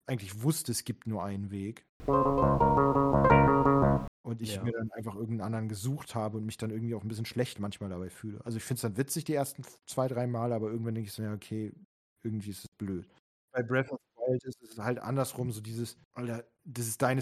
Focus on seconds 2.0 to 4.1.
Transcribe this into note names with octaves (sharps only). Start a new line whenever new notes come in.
C#3
C5
C#3
C#2 C5
C#2 A#4
C#3
C#3
C#2
C5
C#2 A#4
C#3
C#3
C#2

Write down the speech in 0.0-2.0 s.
eigentlich wusste, es gibt nur einen Weg.